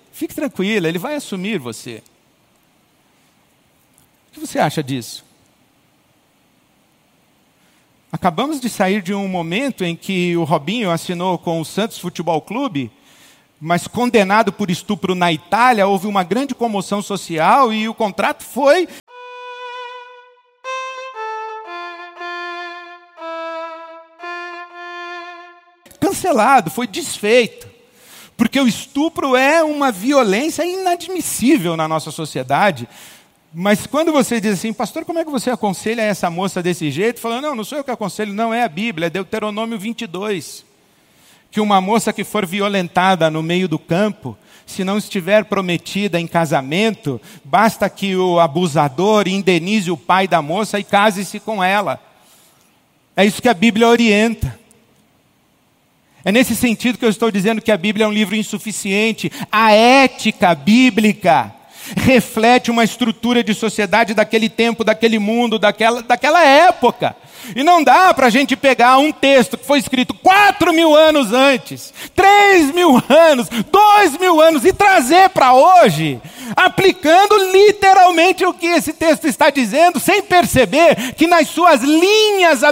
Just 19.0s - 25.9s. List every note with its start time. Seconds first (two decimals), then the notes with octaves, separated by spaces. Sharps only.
19.11 B4
20.65 C5
21.15 A4
21.66 F4
22.18 F4
23.19 E4
24.21 F4
24.72 F4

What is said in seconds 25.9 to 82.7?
cancelado, foi desfeito. Porque o estupro é uma violência inadmissível na nossa sociedade. Mas quando você diz assim, pastor, como é que você aconselha essa moça desse jeito? Falando, não, não sou eu que aconselho, não, é a Bíblia, é Deuteronômio 22. Que uma moça que for violentada no meio do campo, se não estiver prometida em casamento, basta que o abusador indenize o pai da moça e case-se com ela. É isso que a Bíblia orienta. É nesse sentido que eu estou dizendo que a Bíblia é um livro insuficiente. A ética bíblica reflete uma estrutura de sociedade daquele tempo, daquele mundo, daquela, daquela época. E não dá para a gente pegar um texto que foi escrito quatro mil anos antes, três mil anos, dois mil anos e trazer para hoje, aplicando literalmente o que esse texto está dizendo, sem perceber que nas suas linhas a